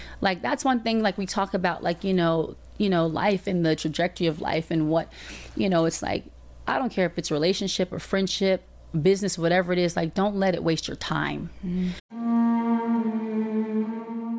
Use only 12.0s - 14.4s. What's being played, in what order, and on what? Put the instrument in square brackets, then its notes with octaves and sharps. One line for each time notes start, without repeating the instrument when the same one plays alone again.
[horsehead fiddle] A#3
A3
A#3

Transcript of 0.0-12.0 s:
Like that's one thing like we talk about like you know you know life and the trajectory of life and what you know it's like I don't care if it's relationship or friendship, business, whatever it is, like don't let it waste your time. Mm-hmm.